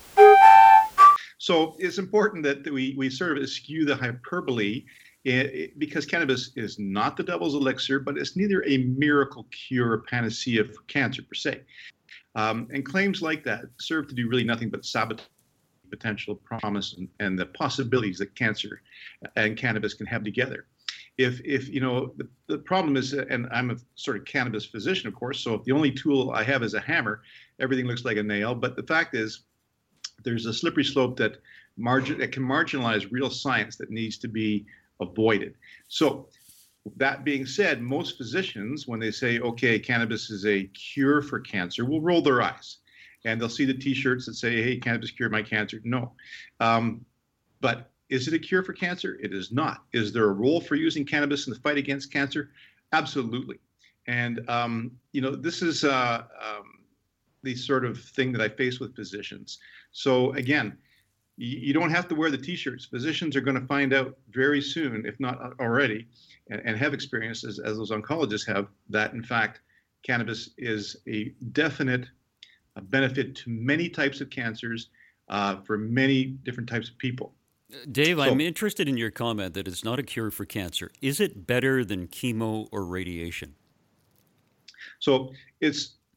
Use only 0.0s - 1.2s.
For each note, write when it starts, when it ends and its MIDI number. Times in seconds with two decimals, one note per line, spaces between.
0.18 0.32 68
0.18 0.78 79
0.40 0.77 81
0.98 1.09 86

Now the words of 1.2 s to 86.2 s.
So it's important that we we sort of eschew the hyperbole it, because cannabis is not the devil's elixir, but it's neither a miracle cure or panacea for cancer per se. Um, and claims like that serve to do really nothing but sabotage potential promise and, and, the possibilities that cancer and cannabis can have together. If, if you know, the, the problem is, and I'm a sort of cannabis physician, of course, so if the only tool I have is a hammer, everything looks like a nail. But the fact is, there's a slippery slope that margin that can marginalize real science that needs to be avoided. So, that being said, most physicians, when they say, okay, cannabis is a cure for cancer, will roll their eyes. And they'll see the t shirts that say, hey, cannabis cured my cancer. No. Um, but is it a cure for cancer? It is not. Is there a role for using cannabis in the fight against cancer? Absolutely. And um, you know, this is uh, um, the sort of thing that I face with physicians. So again, you, don't have to wear the T-shirts. Physicians are going to find out very soon, if not already, and, and have experiences as, those oncologists have that in fact cannabis is a definite benefit to many types of cancers uh, for many different types of people. Dave, so, I'm interested in your comment that it's not a cure for cancer. Is it better than chemo or radiation? So it's